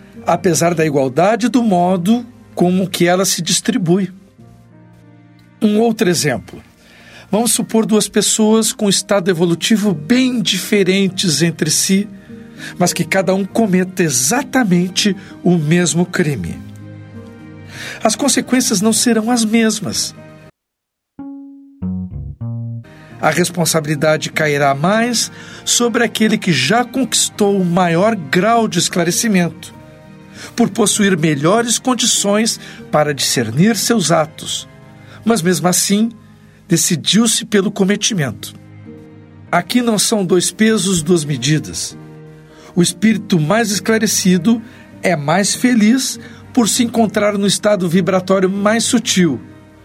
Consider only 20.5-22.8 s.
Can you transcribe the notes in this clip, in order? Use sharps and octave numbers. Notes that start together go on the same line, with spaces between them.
C#4
F#2 F#3
G1 C#2
A#2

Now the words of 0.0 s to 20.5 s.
apesar da igualdade do modo como que ela se distribui. Um outro exemplo. Vamos supor duas pessoas com estado evolutivo bem diferentes entre si, mas que cada um cometa exatamente o mesmo crime. As consequências não serão as mesmas.